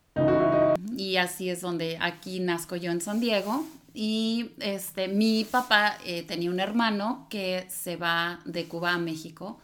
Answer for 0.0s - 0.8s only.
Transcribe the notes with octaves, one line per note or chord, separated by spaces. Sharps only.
C#2 C#3 E3 D#4
F#4
E4
D#4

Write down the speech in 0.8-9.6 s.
Y así es donde aquí nazco yo en San Diego. Y este, mi papá eh, tenía un hermano que se va de Cuba a México,